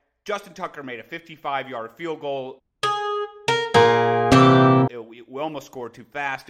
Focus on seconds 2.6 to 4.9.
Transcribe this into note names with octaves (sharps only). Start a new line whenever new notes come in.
G#4
A#4
A#2 A#3 G#4
C3 E3 E4 G4